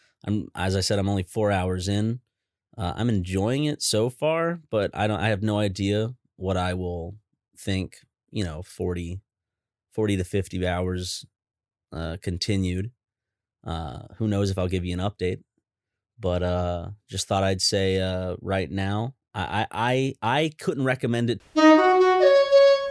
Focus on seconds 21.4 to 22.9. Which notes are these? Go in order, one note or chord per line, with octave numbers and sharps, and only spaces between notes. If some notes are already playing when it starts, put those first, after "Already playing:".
D#4
F#4
F#4
D#5
C#5
C#5